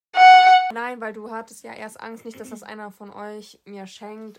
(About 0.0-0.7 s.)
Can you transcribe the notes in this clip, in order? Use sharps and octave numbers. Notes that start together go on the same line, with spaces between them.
F#5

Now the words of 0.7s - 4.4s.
Nein, weil du hattest ja erst Angst, nicht, dass das einer von euch mir schenkt